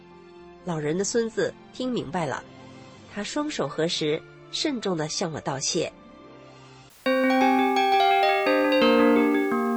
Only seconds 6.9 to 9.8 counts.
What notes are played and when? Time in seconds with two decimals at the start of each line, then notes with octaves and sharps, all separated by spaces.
7.06 C4 C5
7.24 C4
7.30 G5
7.41 G4 G#5
7.59 G4
7.76 G4 G5
7.92 G4 G5
8.00 F5
8.11 G4
8.23 D#5
8.29 G4
8.46 D4 C5
8.64 D4
8.72 C5
8.82 A#3 A#4
8.99 D4
9.16 G4
9.35 G4
9.52 A#3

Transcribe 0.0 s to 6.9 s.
老人的孙子听明白了，他双手合十，慎重的向我道谢。